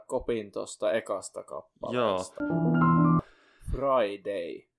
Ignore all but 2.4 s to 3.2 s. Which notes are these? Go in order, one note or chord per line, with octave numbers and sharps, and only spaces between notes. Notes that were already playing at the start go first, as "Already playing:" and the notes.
Already playing: D4 F6
E3
B3
F6
E3 C6 E6
D4
D6